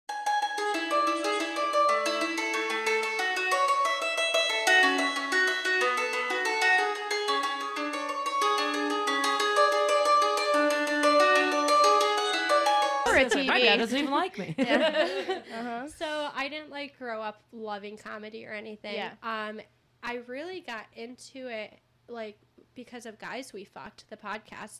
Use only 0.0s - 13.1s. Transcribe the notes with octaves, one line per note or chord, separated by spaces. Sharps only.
G#5
G#5
G#5
G#4
E4
D5
E4
G#4
E4
D5
D5
A3
E4
E4
A4
A3
A3
A4
A4
F#4
F#4
C#5
C#5
E5
E5
E5
E5
A4
F#4
C#4
E5
C#4
F#4
E5
F#4
B3
A4
B3
F#4
A4
F#4
G#4
G#4
G#4
C#4
C#4
G#4
D4
C#5
C#5
C#5
G#4
D4
G#4
G#4
C#4
G#4
G#4
D5
G#4
D5
D5
G#4
D5
D4
D4
D4
D5
F#4
D4
D5
D5
G#4
G#4
F#5
E4
D5
G#5
C#5